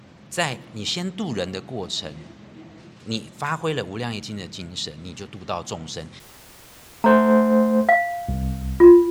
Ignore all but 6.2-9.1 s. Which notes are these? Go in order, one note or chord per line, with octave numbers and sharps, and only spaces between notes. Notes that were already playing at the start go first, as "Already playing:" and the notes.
A3 C5 A#5
F5
C2
F4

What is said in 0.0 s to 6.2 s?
在你先度人的过程，你发挥了《无量易经》的精神，你就度到众生。